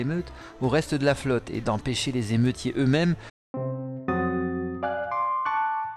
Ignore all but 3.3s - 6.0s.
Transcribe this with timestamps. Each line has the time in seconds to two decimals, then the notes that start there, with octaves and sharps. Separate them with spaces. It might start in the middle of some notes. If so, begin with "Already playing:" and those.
3.54 C3 C4
4.08 F2 F#3 C4 F#4 D#6 A6
4.83 D5 F5 G#5 F#6
5.11 C6 D6
5.45 A5 C#6 D6 F#6